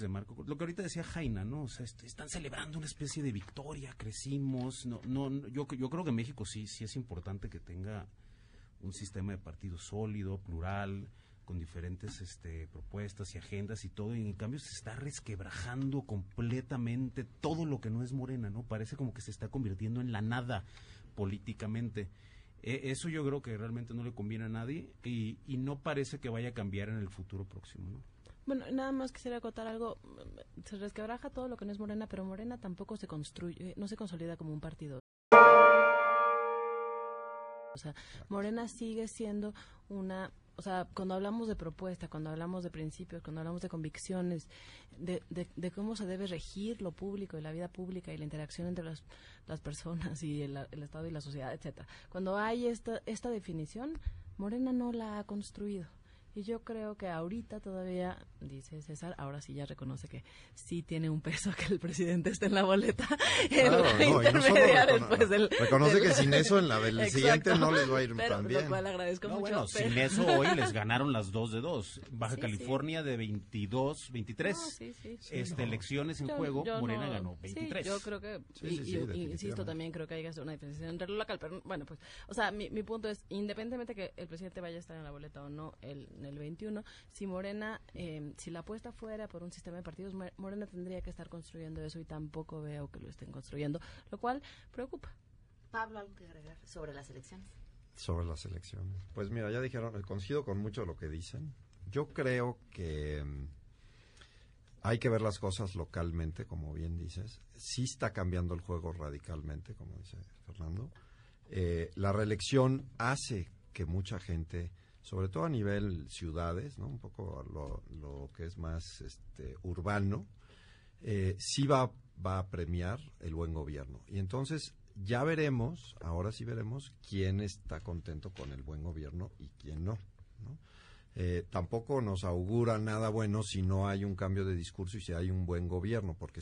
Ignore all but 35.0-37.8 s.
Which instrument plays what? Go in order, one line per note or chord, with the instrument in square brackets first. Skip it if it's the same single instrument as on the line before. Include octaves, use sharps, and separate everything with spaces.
[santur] A#4 D5 F5 G#5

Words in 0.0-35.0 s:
de Marco, lo que ahorita decía Jaina, ¿no? O sea, están celebrando una especie de victoria, crecimos, no, no, yo, yo creo que México sí, sí es importante que tenga un sistema de partidos sólido, plural, con diferentes este, propuestas y agendas y todo, y en cambio se está resquebrajando completamente todo lo que no es Morena, ¿no? Parece como que se está convirtiendo en la nada políticamente. E, eso yo creo que realmente no le conviene a nadie y, y no parece que vaya a cambiar en el futuro próximo, ¿no? Bueno, nada más quisiera acotar algo. Se resquebraja todo lo que no es Morena, pero Morena tampoco se construye, no se consolida como un partido.